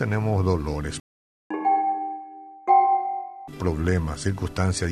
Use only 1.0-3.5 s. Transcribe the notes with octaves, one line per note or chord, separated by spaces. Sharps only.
D#4 G4
G5
F#4 F#5 G5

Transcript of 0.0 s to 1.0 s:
tenemos dolores,